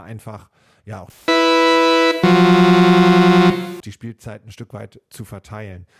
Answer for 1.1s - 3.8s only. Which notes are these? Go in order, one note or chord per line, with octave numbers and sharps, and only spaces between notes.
E4 B4
F3 F#3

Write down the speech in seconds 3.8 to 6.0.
die Spielzeit ein Stück weit zu verteilen.